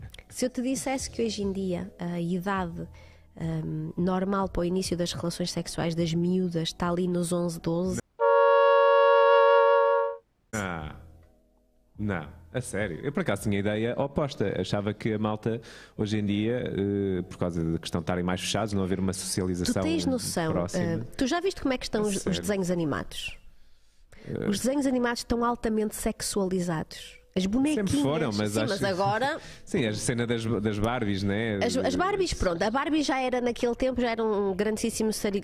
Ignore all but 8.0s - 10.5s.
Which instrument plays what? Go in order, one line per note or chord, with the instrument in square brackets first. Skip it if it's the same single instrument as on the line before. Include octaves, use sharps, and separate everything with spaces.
[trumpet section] A#4 C#5